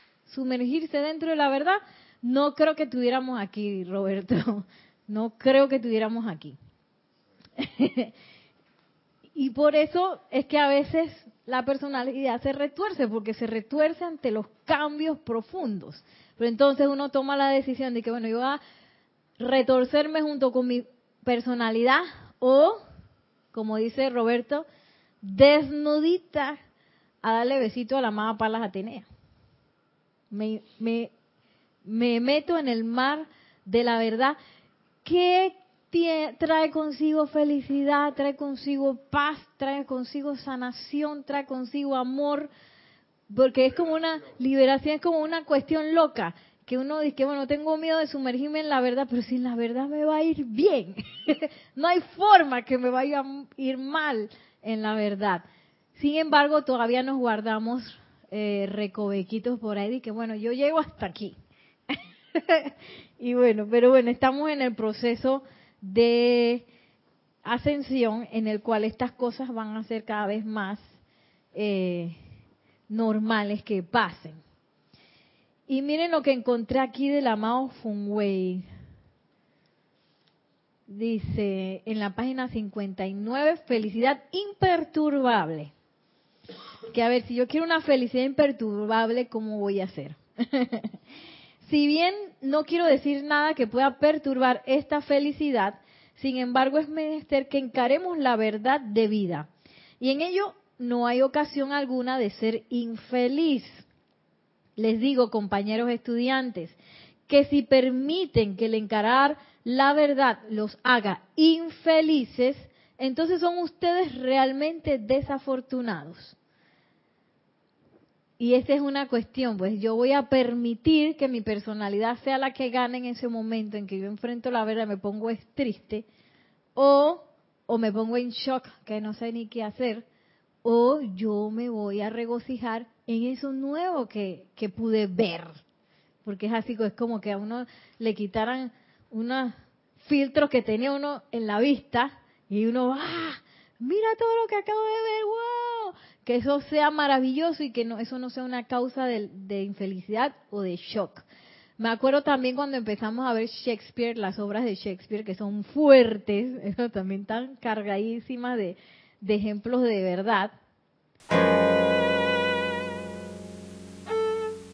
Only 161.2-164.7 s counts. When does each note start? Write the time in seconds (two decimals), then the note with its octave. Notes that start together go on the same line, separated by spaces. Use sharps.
161.30 F#2 F3 G#3 B4
164.07 A4